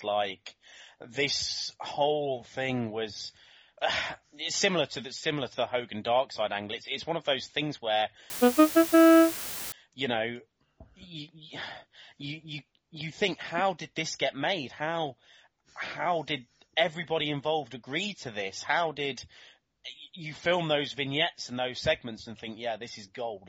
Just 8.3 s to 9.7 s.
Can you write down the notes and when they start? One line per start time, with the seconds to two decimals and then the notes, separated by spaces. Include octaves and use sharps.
8.42 B3
8.58 D#4
8.76 E4
8.93 E4